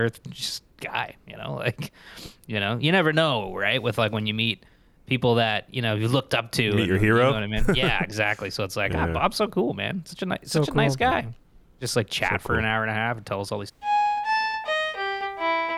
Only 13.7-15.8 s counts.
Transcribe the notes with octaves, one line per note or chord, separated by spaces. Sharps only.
G#5
A5
D#5
G4
E4